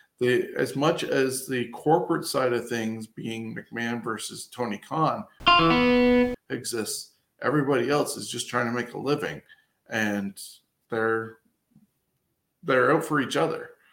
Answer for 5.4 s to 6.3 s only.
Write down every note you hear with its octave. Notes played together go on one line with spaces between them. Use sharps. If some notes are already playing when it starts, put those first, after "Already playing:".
F4
E3
B3